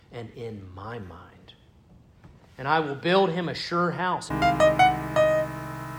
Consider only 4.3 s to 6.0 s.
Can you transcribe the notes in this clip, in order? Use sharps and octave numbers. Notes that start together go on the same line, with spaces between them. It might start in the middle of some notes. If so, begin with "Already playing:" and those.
Already playing: C2 C3 D#3 G#3
F5
D#5
F#5
D#5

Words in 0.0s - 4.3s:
and in my mind. And I will build him a sure house,